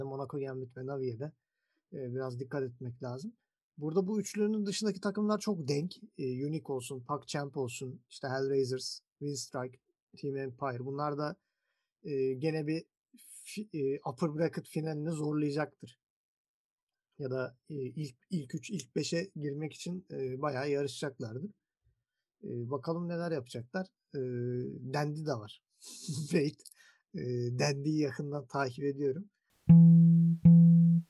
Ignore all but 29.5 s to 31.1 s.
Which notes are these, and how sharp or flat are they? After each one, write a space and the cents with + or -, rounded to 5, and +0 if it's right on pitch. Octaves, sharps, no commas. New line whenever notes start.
E3 +25
E3 +35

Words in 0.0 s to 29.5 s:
Monaco Gambit ve Navi'ye e, biraz dikkat etmek lazım. Burada bu üçlünün dışındaki takımlar çok denk. E, Unique olsun, PacChamp olsun, işte Hellraisers, Winstrike, Team Empire. Bunlar da e, gene bir upper bracket finalini zorlayacaktır. Ya da e, ilk ilk 3, ilk 5'e girmek için e, bayağı yarışacaklardır. E, bakalım neler yapacaklar. E, Dendi de var. Wait. E, Dendi'yi yakından takip ediyorum.